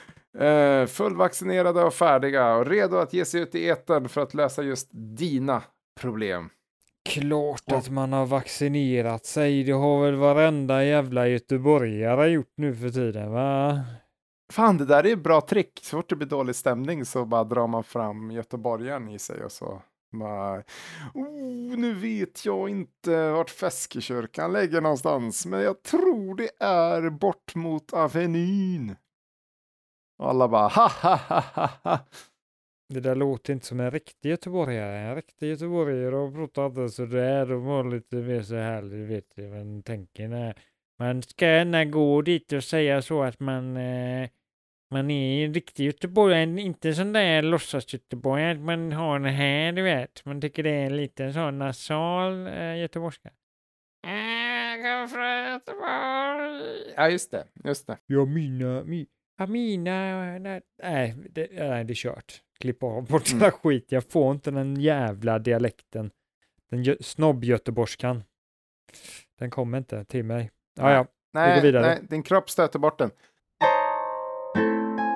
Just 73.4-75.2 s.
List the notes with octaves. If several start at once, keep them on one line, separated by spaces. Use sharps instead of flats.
C5 C#5 D#5 A5 A#5
A3 C4 E4 A4
G#5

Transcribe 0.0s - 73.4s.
Eh, fullvaccinerade och färdiga och redo att ge sig ut i etern för att lösa just dina problem. Klart att man har vaccinerat sig. Det har väl varenda jävla göteborgare gjort nu för tiden, va? Fan, det där är ett bra trick. Så fort det blir dålig stämning så bara drar man fram göteborgaren i sig och så bara, oh, nu vet jag inte vart Feskekyrkan ligger någonstans, men jag tror det är bort mot Avenyn. Och alla bara, ha ha ha ha ha. Det där låter inte som en riktig göteborgare. En riktig göteborgare och pratar inte sådär. De var lite mer så här, du vet ju, man tänker när man ska gärna gå dit och säga så att man eh, man är en riktig göteborgare, inte sån där låtsas-göteborgare, att man har den här, du vet. Man tycker det är en liten sån nasal eh, göteborgska. Äh, Jag kommer från Göteborg. Ja, just det, just det. Ja, mina, mi, ja, mina, nej, nej, det, nej, det är kört. Klipp av bort Mm. skit. Jag får inte den jävla dialekten. Den gö- snobb-göteborgskan. Den kommer inte till mig. Ja, ja. Nej, går vidare. nej, din kropp stöter bort den.